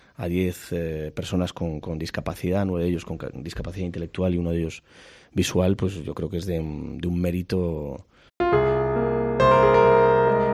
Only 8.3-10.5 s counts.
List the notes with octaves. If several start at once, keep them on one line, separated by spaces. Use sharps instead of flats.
F4
C2 G#4
A#3
C2 C5
A#4
G#4
A#4
C2
G#3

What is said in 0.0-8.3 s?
a 10 eh, personas con, con discapacidad, nueve de ellos con ca- discapacidad intelectual y uno de ellos visual, pues yo creo que es de, un- de un mérito